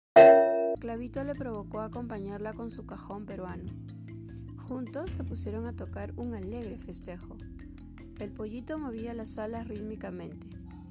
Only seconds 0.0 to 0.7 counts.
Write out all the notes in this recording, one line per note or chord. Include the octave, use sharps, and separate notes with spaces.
C#4 F4 A#4 C#5 E5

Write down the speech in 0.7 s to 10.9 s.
Clavito le provocó acompañarla con su cajón peruano. Juntos se pusieron a tocar un alegre festejo. El pollito movía las alas rítmicamente.